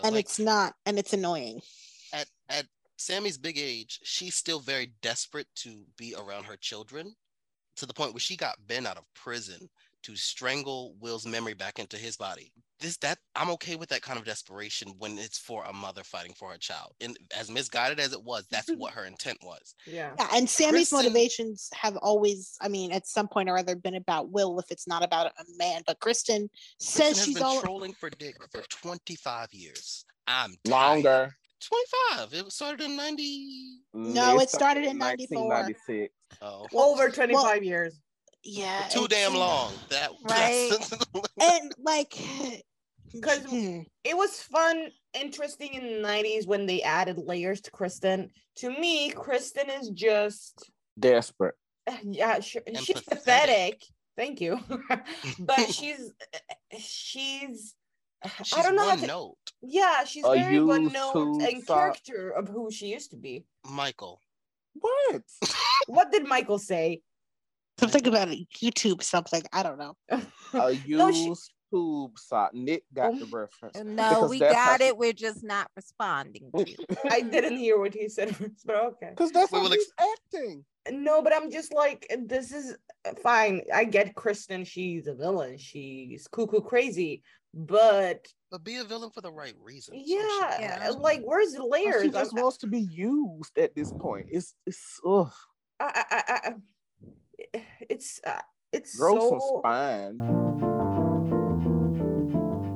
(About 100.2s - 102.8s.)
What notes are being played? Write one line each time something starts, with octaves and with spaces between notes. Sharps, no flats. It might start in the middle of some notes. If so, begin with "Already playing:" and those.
Already playing: A#2
F3 A#3 D4
D3
A3 D4 F4
G2
E3 A#3 E4
E3
A3 D4 F4 A#4
E2
E3 A#3 F4
E3
G3 D4 A4
D3
F3 A3 E4
G2